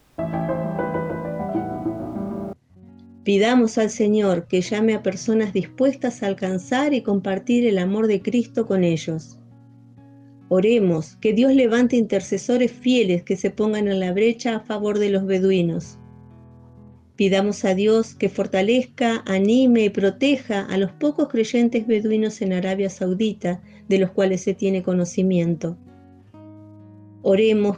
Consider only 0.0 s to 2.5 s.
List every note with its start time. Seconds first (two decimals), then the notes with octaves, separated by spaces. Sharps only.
0.18 A1 E5
0.33 A1 G5
0.48 A1 C5
0.64 G3
0.79 A1 B4
0.94 A1 B4
1.09 A1 B4
1.24 A1 D5
1.39 G3 F#5
1.49 E5
1.54 A2 F#5
1.70 B1
1.85 A2
2.00 B1
2.15 G3
2.30 G3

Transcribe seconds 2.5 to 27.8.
Pidamos al Señor que llame a personas dispuestas a alcanzar y compartir el amor de Cristo con ellos. Oremos que Dios levante intercesores fieles que se pongan en la brecha a favor de los beduinos. Pidamos a Dios que fortalezca, anime y proteja a los pocos creyentes beduinos en Arabia Saudita de los cuales se tiene conocimiento. Oremos